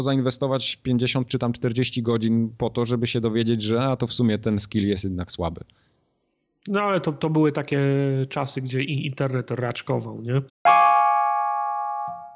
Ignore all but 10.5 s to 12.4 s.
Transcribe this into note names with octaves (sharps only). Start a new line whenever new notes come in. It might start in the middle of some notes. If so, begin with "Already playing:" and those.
F5 G#5 C#6 D6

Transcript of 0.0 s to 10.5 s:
zainwestować 50 czy tam 40 godzin po to, żeby się dowiedzieć, że a to w sumie ten skill jest jednak słaby. No ale to, to były takie czasy, gdzie i internet raczkował, nie?